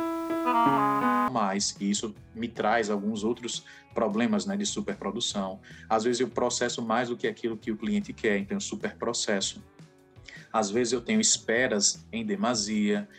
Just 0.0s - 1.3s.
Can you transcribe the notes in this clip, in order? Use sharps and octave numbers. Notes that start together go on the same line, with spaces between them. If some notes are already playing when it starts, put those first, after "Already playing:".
Already playing: E4
E4
B3
A#3
C#3
A#3
G#3
G#3 B3